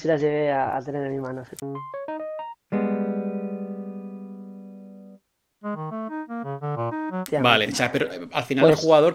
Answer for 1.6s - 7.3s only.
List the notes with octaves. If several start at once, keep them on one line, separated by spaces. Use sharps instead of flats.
C#3
C6
C#5
D#4
D#5
A#5
G3 G#3 B3
G#3
D#3
A3
D#4
A#3
C#3
D3
A#2
D#4
F#3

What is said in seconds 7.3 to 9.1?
Vale, o sea, pero eh, al final el pues jugador,